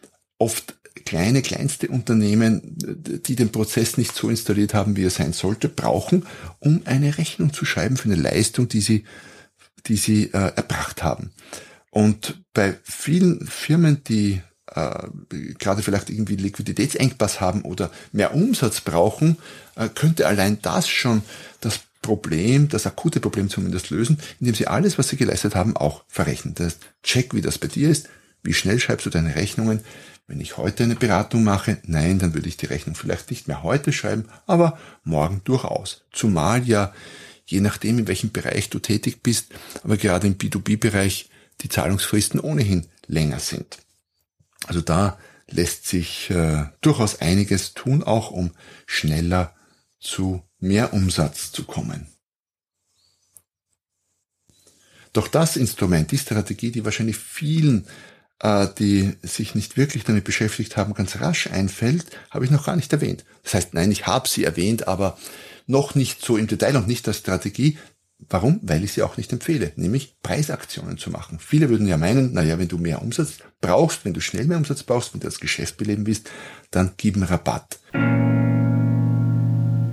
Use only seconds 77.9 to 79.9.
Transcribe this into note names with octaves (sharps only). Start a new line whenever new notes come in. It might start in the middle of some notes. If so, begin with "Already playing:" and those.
A#2 E3 A#3 B3 C#4 F4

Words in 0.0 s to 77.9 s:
oft kleine, kleinste Unternehmen, die den Prozess nicht so installiert haben, wie er sein sollte, brauchen, um eine Rechnung zu schreiben für eine Leistung, die sie, die sie äh, erbracht haben. Und bei vielen Firmen, die äh, gerade vielleicht irgendwie Liquiditätsengpass haben oder mehr Umsatz brauchen, äh, könnte allein das schon das Problem, das akute Problem zumindest lösen, indem sie alles, was sie geleistet haben, auch verrechnen. Das heißt, check, wie das bei dir ist, wie schnell schreibst du deine Rechnungen. Wenn ich heute eine Beratung mache, nein, dann würde ich die Rechnung vielleicht nicht mehr heute schreiben, aber morgen durchaus. Zumal ja, je nachdem, in welchem Bereich du tätig bist, aber gerade im B2B-Bereich die Zahlungsfristen ohnehin länger sind. Also da lässt sich äh, durchaus einiges tun, auch um schneller zu mehr Umsatz zu kommen. Doch das Instrument, die Strategie, die wahrscheinlich vielen, äh, die sich nicht wirklich damit beschäftigt haben, ganz rasch einfällt, habe ich noch gar nicht erwähnt. Das heißt, nein, ich habe sie erwähnt, aber noch nicht so im Detail und nicht als Strategie, Warum? Weil ich sie auch nicht empfehle, nämlich Preisaktionen zu machen. Viele würden ja meinen, naja, wenn du mehr Umsatz brauchst, wenn du schnell mehr Umsatz brauchst, wenn du das Geschäft beleben willst, dann gib einen Rabatt.